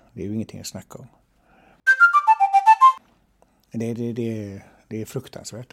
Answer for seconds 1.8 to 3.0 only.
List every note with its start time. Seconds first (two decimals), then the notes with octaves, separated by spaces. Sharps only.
1.87 G6
2.00 F6
2.13 D6
2.27 A5
2.40 G5
2.53 G5
2.66 A5
2.81 C6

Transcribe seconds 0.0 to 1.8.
Det är ju ingenting att snacka om.